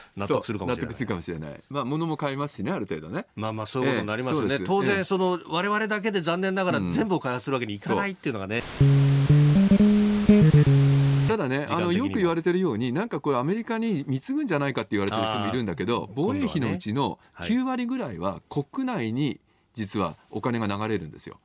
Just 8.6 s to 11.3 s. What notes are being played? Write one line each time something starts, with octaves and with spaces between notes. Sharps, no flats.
C#3
D3
G3
G3
G#3
G#3
D#3
D3
C#3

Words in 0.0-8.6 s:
納得するかもしれない。納得するかもしれない。まあ、物も買いますしね、ある程度ね。まあまあ、そういうことになりますよね。えー、当然、その、我々だけで残念ながら全部を開発するわけにいかないっていうのがね。